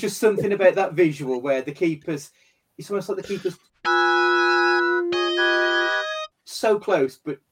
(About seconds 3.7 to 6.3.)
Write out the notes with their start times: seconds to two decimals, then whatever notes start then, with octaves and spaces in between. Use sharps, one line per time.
3.85 F4 B4 G#5 E6
5.13 G#4 C#5 D#5
5.37 G4 B4 G#6